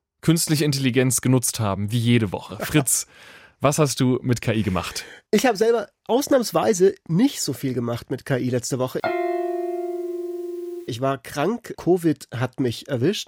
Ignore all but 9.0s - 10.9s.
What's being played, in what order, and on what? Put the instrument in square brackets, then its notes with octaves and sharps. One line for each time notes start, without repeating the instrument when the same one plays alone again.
[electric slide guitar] F4 F#4 E5 F5